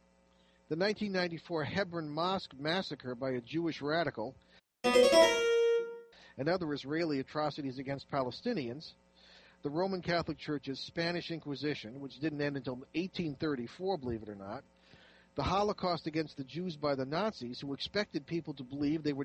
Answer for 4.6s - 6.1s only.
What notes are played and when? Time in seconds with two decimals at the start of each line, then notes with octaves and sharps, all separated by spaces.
4.84 B3
4.94 C5
5.03 C#5
5.12 E4
5.22 A#4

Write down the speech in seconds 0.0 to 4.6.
The 1994 Hebron Mosque massacre by a Jewish radical